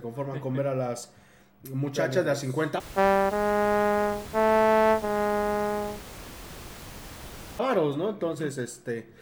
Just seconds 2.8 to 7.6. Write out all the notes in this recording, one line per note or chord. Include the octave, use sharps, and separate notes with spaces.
G3
G#3
A3
G#3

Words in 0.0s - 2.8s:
conforman con ver a las muchachas de a 50